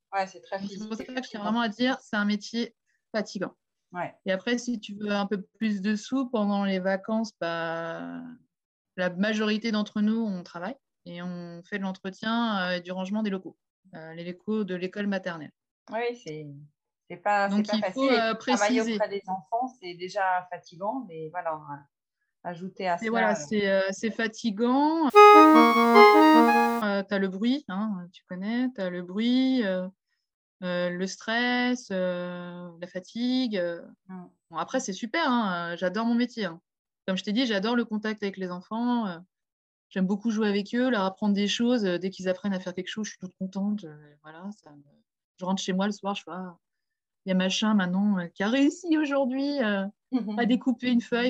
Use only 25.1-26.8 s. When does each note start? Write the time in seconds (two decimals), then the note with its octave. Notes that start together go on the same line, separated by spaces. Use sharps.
25.15 G#4 D#6
25.35 D#4
25.54 A#3 C#6
25.75 A#3
25.94 G#4 C6
26.14 D#4
26.21 A#5
26.35 A#3
26.48 G#5
26.54 A#3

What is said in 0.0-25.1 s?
Ouais, c'est très C'est pour ça que je tiens vraiment à dire, c'est un métier fatigant. Ouais. Et après, si tu veux un peu plus de sous pendant les vacances, bah, la majorité d'entre nous, on travaille et on fait de l'entretien euh, et du rangement des locaux, euh, les locaux de l'école maternelle. Oui, c'est c'est pas, Donc, pas il facile. Faut, euh, Travailler auprès des enfants, c'est déjà fatigant, mais voilà, ajouter à ça. Voilà, euh, c'est fatigant.